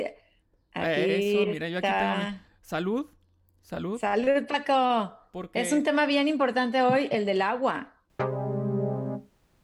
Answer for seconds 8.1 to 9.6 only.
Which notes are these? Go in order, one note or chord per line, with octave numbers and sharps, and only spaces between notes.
C3 G3 G#3